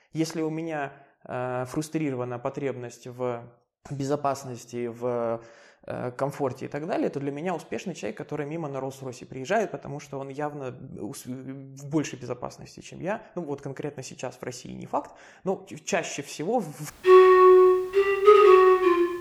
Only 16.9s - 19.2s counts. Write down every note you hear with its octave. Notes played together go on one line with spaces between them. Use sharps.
F#4
G4
G#4
G4
F#4
F4